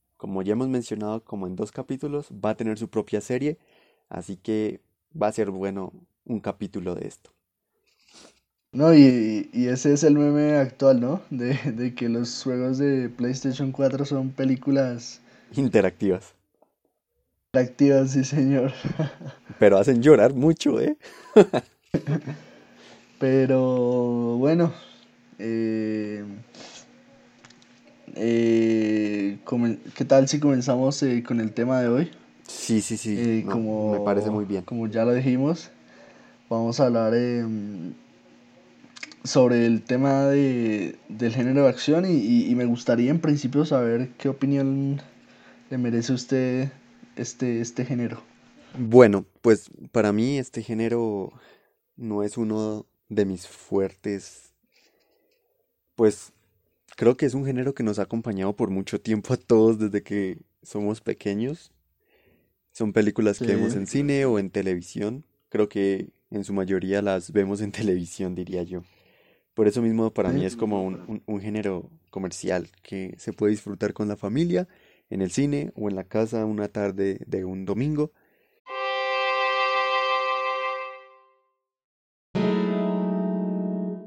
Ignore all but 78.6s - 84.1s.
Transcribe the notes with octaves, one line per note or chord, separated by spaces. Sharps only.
G4 C5
F#3 G#3 A3 D#4 E4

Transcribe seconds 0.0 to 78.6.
como ya hemos mencionado como en dos capítulos, va a tener su propia serie, así que va a ser bueno un capítulo de esto. No, y, y, ese es el meme actual, ¿no? De, de, que los juegos de PlayStation 4 son películas interactivas. Interactivas, sí, señor. Pero hacen llorar mucho, ¿eh? Pero bueno, eh, eh, ¿qué tal si comenzamos eh, con el tema de hoy? Sí, sí, sí. como, me parece muy bien. Como ya lo dijimos, vamos a hablar sobre el tema de, del género de acción y, me gustaría en principio saber qué opinión le merece usted este, este género. Bueno, pues para mí este género no es uno de mis fuertes. Pues creo que es un género que nos ha acompañado por mucho tiempo a todos desde que somos pequeños. Son películas que vemos en cine o en televisión. Creo que en su mayoría las vemos en televisión, diría yo. Por eso mismo para mí es como un, un, género comercial que se puede disfrutar con la familia, en el cine o en la casa una tarde de un domingo.